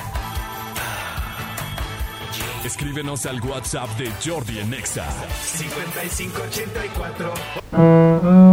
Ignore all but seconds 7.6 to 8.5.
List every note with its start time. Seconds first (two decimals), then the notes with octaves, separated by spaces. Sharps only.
7.74 E3
8.22 F#3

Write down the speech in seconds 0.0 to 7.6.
Escríbenos al WhatsApp de Jordi en Exa. 5584